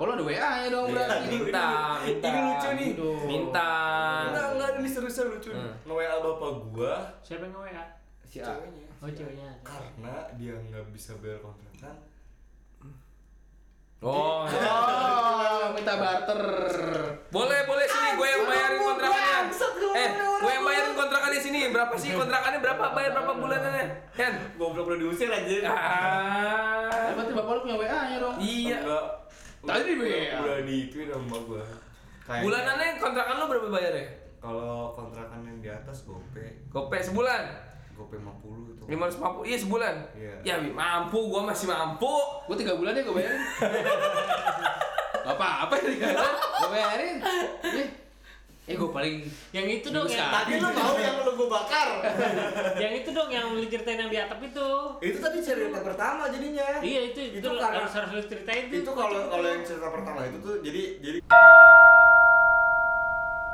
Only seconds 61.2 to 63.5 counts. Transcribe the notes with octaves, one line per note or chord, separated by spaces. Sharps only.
E5 F5 A#5 F6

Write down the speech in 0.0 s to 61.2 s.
lo ada WA nya dong Iya, berarti. minta, minta. Ini lucu nih. Minta. enggak enggak ini seriusan lucu nih Hmm. nge WA bapak gua Siapa yang nge-WA? Si A. ceweknya Oh, ceweknya. karena dia nggak bisa bayar kontrakan Oh, ya. Oh, minta barter. boleh boleh sini gue yang bayarin kontrakannya. Eh, gue yang bayarin kontrakannya sini. Berapa sih kontrakannya? Berapa bayar berapa bulanannya? Kan? goblok udah diusir aja Ah. Ya, berarti bapak lo punya WA nya dong. Iya. Enggak. Tadi di WA. Udah diituin sama gua. Kayaknya Bulanannya kontrakan lo berapa bayarnya? Kalau kontrakan yang di atas gope, Gope sebulan. gope 50 itu. 550 iya sebulan. Iya. Ya mampu, gua masih mampu. Gue tiga bulan ya gue bayarin. Gak apa-apa ya tiga bulan. Gue bayarin. Eh, eh gue paling Yang itu dong yang Tadi lu tahu yang lu gua bakar. yang itu dong yang lu ceritain yang di atap itu. itu tadi cerita pertama jadinya. Iya itu itu, Itu karena- harus harus lu ceritain tuh. itu kalau kalau yang cerita pertama itu tuh jadi jadi